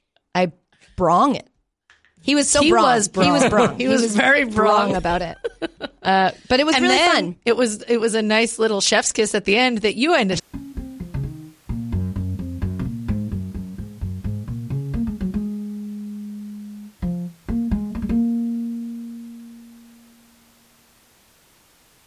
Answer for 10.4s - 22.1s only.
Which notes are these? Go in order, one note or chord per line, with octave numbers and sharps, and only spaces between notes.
C#4
C4
F3
C#3
D#3
A#2
F#2
F#2
F2
F#2
C3
A#2
G#2
F#2
F#2
G#2
F#2
G#2
A#2
C#3
A#3
G#3
F#3
G#3
F3
A#3
G#3
A#3
G#3
A#3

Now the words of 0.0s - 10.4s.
I brong it. He was so He brong. was brong. He was brong. He was very brong. about it. Uh, but it was and really fun. It was it was a nice little chef's kiss at the end that you ended